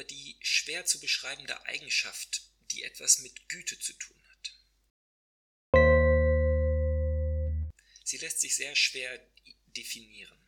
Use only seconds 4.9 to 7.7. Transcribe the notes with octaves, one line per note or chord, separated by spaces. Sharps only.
D#2 C5 B6